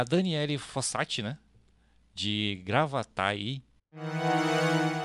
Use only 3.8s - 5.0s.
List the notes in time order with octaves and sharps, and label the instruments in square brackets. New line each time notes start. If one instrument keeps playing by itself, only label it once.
[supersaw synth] D#3 E3 F#5